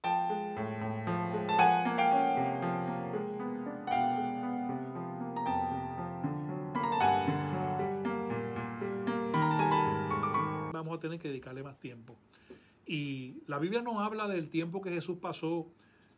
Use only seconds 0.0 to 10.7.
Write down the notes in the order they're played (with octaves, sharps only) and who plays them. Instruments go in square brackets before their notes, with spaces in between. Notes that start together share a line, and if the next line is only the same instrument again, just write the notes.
[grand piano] F3 G5 A5
G#3
A2
A2
F3
G#3
A5
F3 F#5 G#5
A#3
F5 G5
C#4
C3
F3
A#3
G#3
B3
D4
F#5
B2 F5 G5
G#3
B3
C3
F3
A#3
A#5
F2 G5 A5
C3
F3
D3
F#3
A#3 B5
A#5
A5
G2 F#5 G#5
D3
F#3
G3
A#3
A#2
A#2
G3
A#3
D#3 B5
A#5
A5
G3 G#5 A#5
A5 B5
G#2
G#2 C#6
D6
D#3 B5 C#6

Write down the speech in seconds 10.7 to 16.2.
vamos a tener que dedicarle más tiempo. Y la Biblia nos habla del tiempo que Jesús pasó